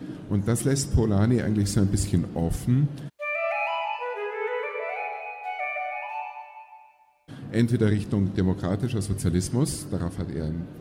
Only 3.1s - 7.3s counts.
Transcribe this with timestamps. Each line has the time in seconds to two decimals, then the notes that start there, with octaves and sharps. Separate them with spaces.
3.20 D5
3.35 E5
3.52 G#5
3.67 B5
3.84 A5
4.00 B4
4.16 G#4
4.32 A4
4.48 B4
4.63 D5
4.79 E5
4.89 F#5
4.97 G#5
5.12 G#5
5.44 F#5
5.59 D5
5.77 F#5
5.92 G#5
6.03 B5
6.08 A5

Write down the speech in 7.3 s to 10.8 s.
entweder Richtung demokratischer Sozialismus, darauf hat er